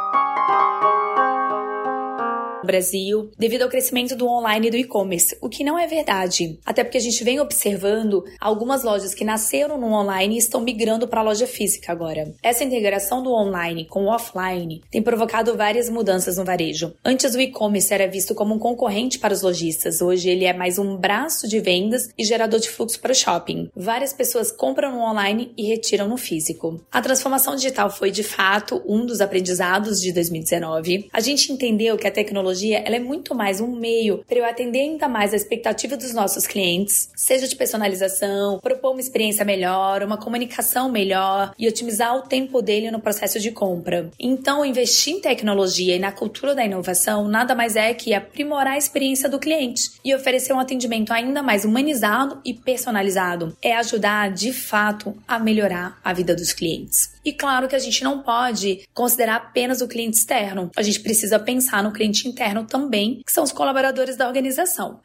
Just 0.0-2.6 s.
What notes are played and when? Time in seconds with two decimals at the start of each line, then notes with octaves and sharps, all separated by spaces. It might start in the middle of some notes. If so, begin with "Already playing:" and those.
Already playing: G3 D#6
0.13 C#4 C#6
0.36 C6
0.48 G3 D#6
0.59 C#6
0.81 G#3 C#6
1.16 C4 C#6
1.50 G#3
1.85 C4
2.18 A#3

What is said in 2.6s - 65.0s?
Brasil devido ao crescimento do online e do e-commerce, o que não é é verdade. Até porque a gente vem observando algumas lojas que nasceram no online e estão migrando para a loja física agora. Essa integração do online com o offline tem provocado várias mudanças no varejo. Antes o e-commerce era visto como um concorrente para os lojistas, hoje ele é mais um braço de vendas e gerador de fluxo para o shopping. Várias pessoas compram no online e retiram no físico. A transformação digital foi de fato um dos aprendizados de 2019. A gente entendeu que a tecnologia ela é muito mais um meio para eu atender ainda mais a expectativa expectativa dos nossos clientes, seja de personalização, propor uma experiência melhor, uma comunicação melhor e otimizar o tempo dele no processo de compra. Então, investir em tecnologia e na cultura da inovação nada mais é que aprimorar a experiência do cliente e oferecer um atendimento ainda mais humanizado e personalizado. É ajudar de fato a melhorar a vida dos clientes. E claro que a gente não pode considerar apenas o cliente externo. A gente precisa pensar no cliente interno também, que são os colaboradores da organização.